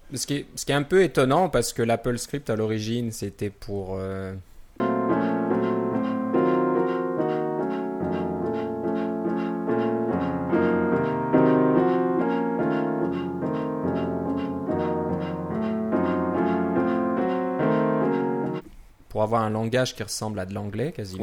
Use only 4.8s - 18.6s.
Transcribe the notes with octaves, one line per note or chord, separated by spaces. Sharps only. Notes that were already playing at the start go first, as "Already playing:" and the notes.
Already playing: A#2 F#3 A3 C4 F4
A#2 F3 A3 C#4
A#2 F#3 A3 C4
A2 F#3 C4
D#3 F#3 C4 F4 A#4
F3 C4 F#4 A#4
D#3 A#3 D#4 F#4
F#3 A3 C#4
F2 D#3 F#3 A3 C#4
A#2 A3 C#4 A4
F3 A3 C#4
F3 A3 C#4
A#2 A3 C#4 A4
F2 C#3 F#3 C4 F#4
F#2 F3 A#3 D#4
C3 D#3 A#3
C3 D#3 F#3 C4 D#4
F3 C4 F#4
F3 A#3 C#4
D#3 A3 C#4 F4
F#2 C#3 F3
D#3 A3 C4
F2 C3 F#3 A3 C#4
F#2 C#3 A3 C4
F2 D#3 A#3 D#4 F#4
F2 D#3 F#3 C4 F#4
A2 F#3 A3
F#2 F3 C4 D#4 F#4
F#2 F3 A3 C#4 F4
A2 F3 C4 F4
F#3 C4 F#4
D#3 A3 C4
C#3 F#3 A#3
D#3 F#3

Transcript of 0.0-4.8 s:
Ce qui, est, ce qui est un peu étonnant parce que l'Apple Script à l'origine c'était pour, euh,